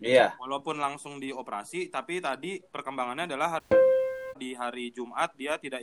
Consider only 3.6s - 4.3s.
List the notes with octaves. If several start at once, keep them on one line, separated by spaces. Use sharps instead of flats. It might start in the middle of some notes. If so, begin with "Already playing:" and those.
C5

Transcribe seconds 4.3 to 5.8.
di hari Jumat dia tidak